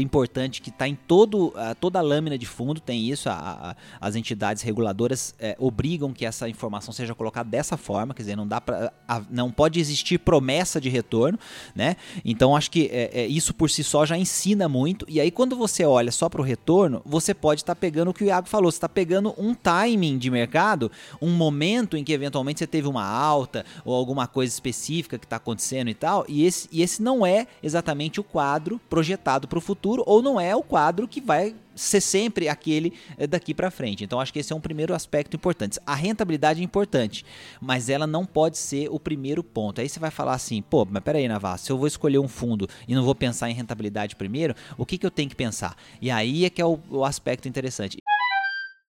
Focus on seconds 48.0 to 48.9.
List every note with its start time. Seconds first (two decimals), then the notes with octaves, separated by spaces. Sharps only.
48.07 G#5
48.18 B5
48.30 G5
48.42 G6